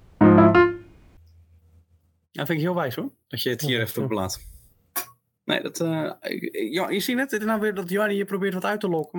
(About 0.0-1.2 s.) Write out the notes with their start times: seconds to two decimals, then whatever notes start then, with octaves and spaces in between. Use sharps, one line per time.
0.21 G#2 F3 D#4
0.38 E4
0.55 F4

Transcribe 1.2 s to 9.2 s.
Ja, vind ik heel wijs hoor. Dat je het hier even op laat. Nee, dat. eh, ja, je ziet het. Het is nou weer dat Jarni je probeert wat uit te lokken.